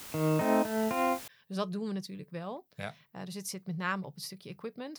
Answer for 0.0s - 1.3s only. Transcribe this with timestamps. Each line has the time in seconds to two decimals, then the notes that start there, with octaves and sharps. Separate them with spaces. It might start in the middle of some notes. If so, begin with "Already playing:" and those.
0.14 D#3
0.39 A3 C4 D#4
0.65 A3
0.91 C4 F4